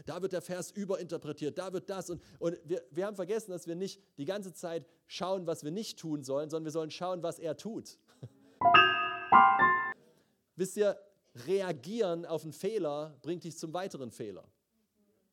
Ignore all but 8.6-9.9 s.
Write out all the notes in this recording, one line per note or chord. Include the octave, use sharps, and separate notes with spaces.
F5 B5
D#6 G6 G#6 E7 F7
G5 B5 C6 D6 F6
C6 A6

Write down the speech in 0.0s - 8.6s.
Da wird der Vers überinterpretiert, da wird das. Und, und wir, wir haben vergessen, dass wir nicht die ganze Zeit schauen, was wir nicht tun sollen, sondern wir sollen schauen, was er tut.